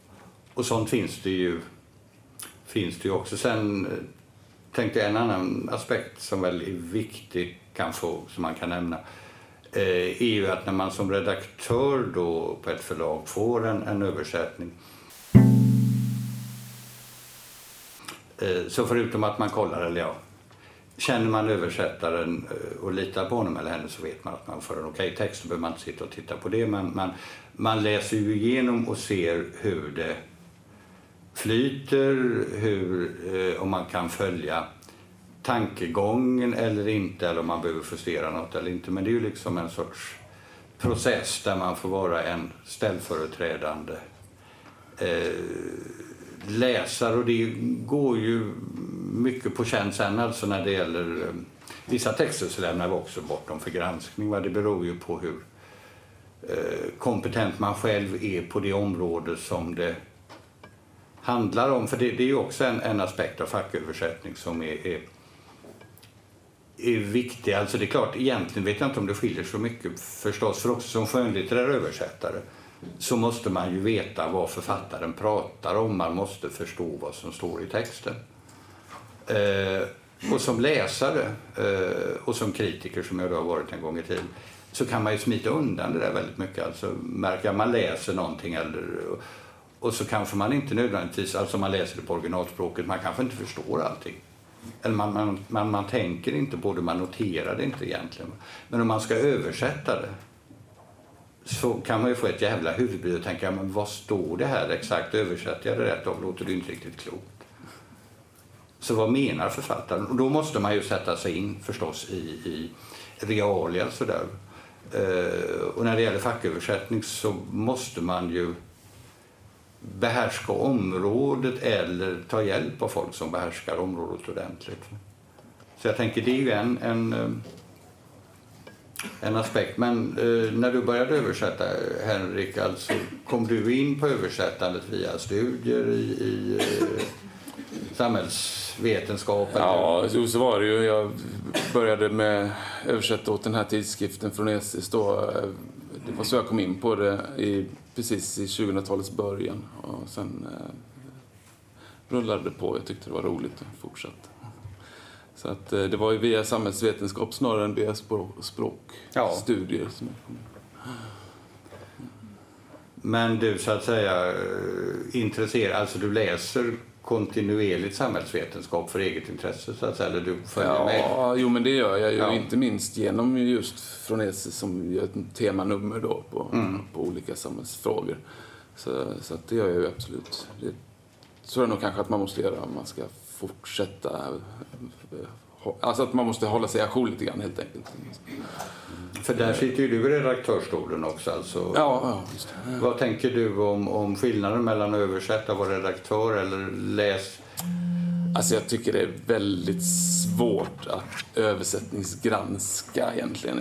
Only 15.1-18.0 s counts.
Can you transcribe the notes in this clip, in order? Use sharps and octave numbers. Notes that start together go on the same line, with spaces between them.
B2 G3 A3 C4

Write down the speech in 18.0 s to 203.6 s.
eh, så förutom att man kollar, eller ja, känner man översättaren eh, och litar på honom eller henne så vet man att man får en okej okay text. Då behöver man inte sitta och titta på det. Men man, man läser ju igenom och ser hur det flyter, hur, eh, om man kan följa tankegången eller inte, eller om man behöver justera något eller inte. Men det är ju liksom en sorts process där man får vara en ställföreträdande eh, läsare och det går ju mycket på känn sen alltså när det gäller eh, vissa texter så lämnar vi också bort dem för granskning. Va? Det beror ju på hur eh, kompetent man själv är på det område som det handlar om. För det, det är ju också en, en aspekt av facköversättning som är, är är viktig. Alltså det är klart, egentligen vet jag inte om det skiljer så mycket förstås. För också som skönlitterär översättare så måste man ju veta vad författaren pratar om. Man måste förstå vad som står i texten. Eh, och som läsare eh, och som kritiker som jag då har varit en gång i tiden så kan man ju smita undan det där väldigt mycket. Alltså märka man läser någonting eller och så kanske man inte nödvändigtvis, alltså man läser det på originalspråket, man kanske inte förstår allting. Eller man, man, man, man tänker inte på det, man noterar det inte egentligen. Men om man ska översätta det så kan man ju få ett jävla huvudbry och tänka, men vad står det här exakt? Översätter jag det rätt av låter det inte riktigt klokt. Så vad menar författaren? Och då måste man ju sätta sig in förstås i, i realia sådär. Uh, och när det gäller facköversättning så måste man ju behärska området eller ta hjälp av folk som behärskar området ordentligt. Så jag tänker det är ju en, en, eh, en aspekt. Men eh, när du började översätta Henrik, alltså, kom du in på översättandet via studier i, i eh, samhällsvetenskap? Ja, så, så var det ju. Jag började med översätta åt den här tidskriften från ESIS då. Eh, det var så jag kom in på det i precis i 2000-talets början. Och sen eh, rullade det på. Jag tyckte det var roligt och fortsatte. Så att, eh, det var ju via samhällsvetenskap snarare än via språkstudier ja. som jag kom in. Men du så att säga intresserar, intresserad, alltså du läser kontinuerligt samhällsvetenskap för eget intresse så att säga, eller du följer ja, med? Jo, men det gör jag ju, ja. inte minst genom just från ESE som gör ett temanummer då på, mm. på olika samhällsfrågor. Så, så det gör jag ju absolut. Det tror jag nog kanske att man måste göra om man ska fortsätta. Alltså att man måste hålla sig ajour lite grann helt enkelt. För där sitter ju du i redaktörsstolen också. Alltså. Ja, ja, just det. Vad tänker du om, om skillnaden mellan att översätta och vara redaktör eller läs? Alltså jag tycker det är väldigt svårt att översättningsgranska egentligen.